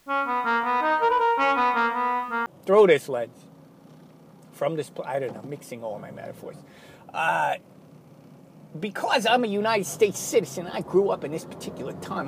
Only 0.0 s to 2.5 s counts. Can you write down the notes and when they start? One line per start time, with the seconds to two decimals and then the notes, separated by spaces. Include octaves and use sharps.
0.09 C#4
0.27 B3
0.46 A#3
0.65 B3
0.82 D#4
1.01 A#4
1.11 B4
1.20 A#4
1.39 C#4
1.57 B3
1.75 A#3
1.93 B3
2.31 A#3